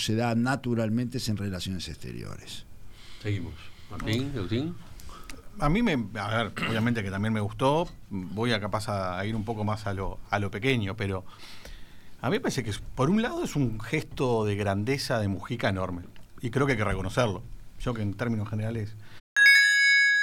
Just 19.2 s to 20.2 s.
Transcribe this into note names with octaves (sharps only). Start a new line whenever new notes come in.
G#6
C#7
A6